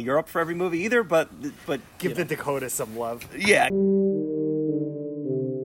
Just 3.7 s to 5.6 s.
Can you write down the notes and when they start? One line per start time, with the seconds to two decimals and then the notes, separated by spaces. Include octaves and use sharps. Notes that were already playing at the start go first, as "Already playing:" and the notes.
Already playing: G3
4.12 D#3
4.68 D3
5.24 C3